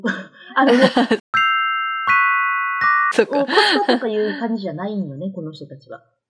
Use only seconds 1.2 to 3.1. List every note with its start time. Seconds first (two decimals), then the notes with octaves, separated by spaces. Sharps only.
1.34 E6 G6 C7 F7
2.07 C#6 F#6 B6 D#7
2.81 D6 F#6 A#6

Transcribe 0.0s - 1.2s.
あの、もうう。